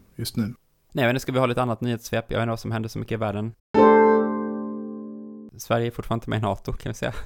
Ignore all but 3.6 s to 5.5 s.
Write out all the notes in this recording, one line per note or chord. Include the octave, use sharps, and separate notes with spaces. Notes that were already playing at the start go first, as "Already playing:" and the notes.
A3 D4 G4 A4 C5